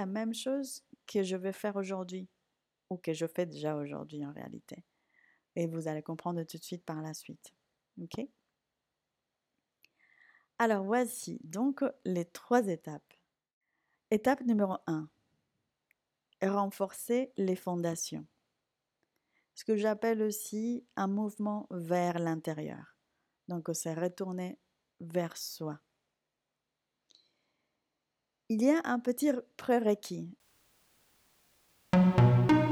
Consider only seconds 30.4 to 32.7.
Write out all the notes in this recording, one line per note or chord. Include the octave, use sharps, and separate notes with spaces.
F#3
B2
D#4